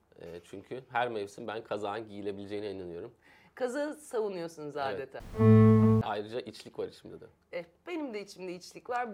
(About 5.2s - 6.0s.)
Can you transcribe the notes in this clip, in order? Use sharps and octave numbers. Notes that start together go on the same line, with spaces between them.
A2 A3